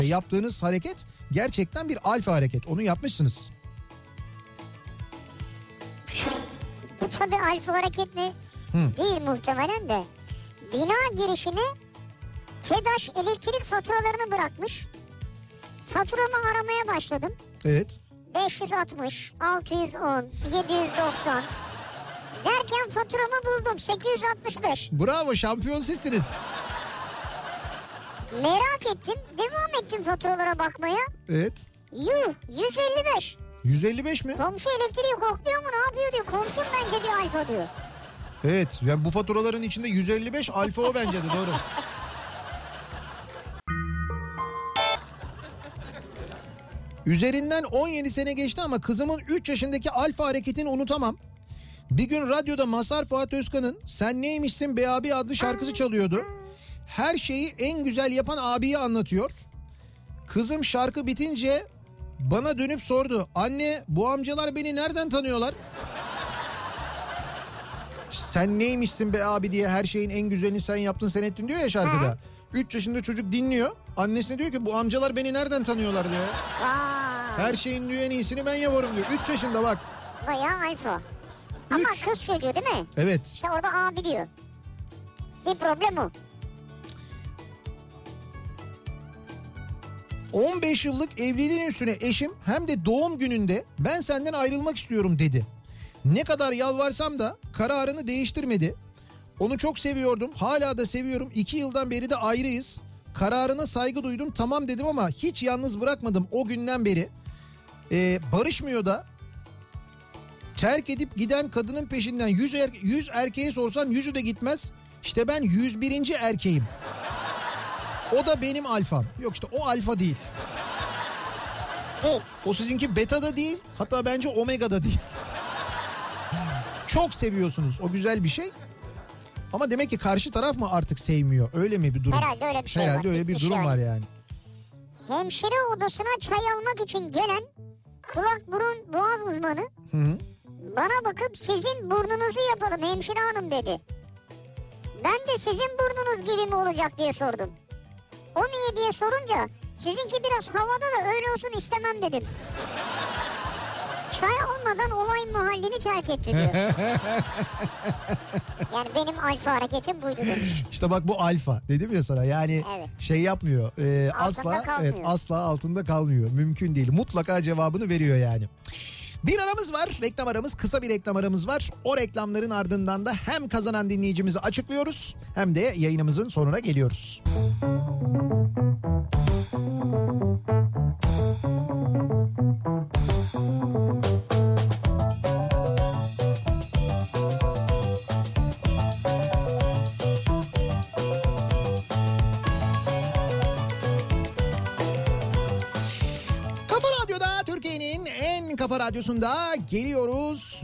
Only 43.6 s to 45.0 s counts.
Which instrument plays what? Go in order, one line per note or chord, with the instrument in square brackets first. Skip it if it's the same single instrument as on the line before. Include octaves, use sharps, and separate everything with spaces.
[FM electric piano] D#2 E3 [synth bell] D#6 F#6 A#6
[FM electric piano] A#4 D6
[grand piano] C6
[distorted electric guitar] A4 [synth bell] D5 E5 A5 [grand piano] G5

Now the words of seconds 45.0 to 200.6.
Üzerinden 17 sene geçti ama kızımın 3 yaşındaki alfa hareketini unutamam. Bir gün radyoda Masar Fuat Özkan'ın Sen Neymişsin Be Abi adlı şarkısı çalıyordu. Her şeyi en güzel yapan abiyi anlatıyor. Kızım şarkı bitince bana dönüp sordu. Anne bu amcalar beni nereden tanıyorlar? Sen neymişsin be abi diye her şeyin en güzelini sen yaptın sen ettin diyor ya şarkıda. 3 yaşında çocuk dinliyor. Annesine diyor ki bu amcalar beni nereden tanıyorlar diyor. Vay. Her şeyin diyor en iyisini ben yaparım diyor. 3 yaşında bak. Bayağı alfa. Ama Üç. kız çocuğu değil mi? Evet. İşte orada abi diyor. Bir problem o. 15 yıllık evliliğin üstüne eşim hem de doğum gününde ben senden ayrılmak istiyorum dedi. Ne kadar yalvarsam da kararını değiştirmedi. Onu çok seviyordum. Hala da seviyorum. 2 yıldan beri de ayrıyız. Kararına saygı duydum. Tamam dedim ama hiç yalnız bırakmadım o günden beri. Ee, barışmıyor da. Terk edip giden kadının peşinden 100, er, 100 erkeğe sorsan yüzü de gitmez. İşte ben 101. erkeğim. O da benim alfam. Yok işte o alfa değil. Değil. O sizinki beta da değil. Hatta bence omega da değil. Çok seviyorsunuz. O güzel bir şey. Ama demek ki karşı taraf mı artık sevmiyor? Öyle mi bir durum? Herhalde öyle bir şey var. Herhalde öyle bir durum yani. var yani. Hemşire odasına çay almak için gelen kulak burun boğaz uzmanı bana bakıp sizin burnunuzu yapalım hemşire hanım dedi. Ben de sizin burnunuz gibi mi olacak diye sordum. O niye diye sorunca sizinki biraz havada da öyle olsun istemem dedim. Çay almadan olay mahallini terk etti diyor. yani benim alfa hareketim buydu demiş. İşte bak bu alfa dedim ya sana yani Evet. şey yapmıyor e, Altında asla kalmıyor. evet asla altında kalmıyor mümkün değil mutlaka cevabını veriyor yani. Bir aramız var reklam aramız kısa bir reklam aramız var o reklamların ardından da hem kazanan dinleyicimizi açıklıyoruz hem de yayınımızın sonuna geliyoruz. Kafa radyosunda geliyoruz.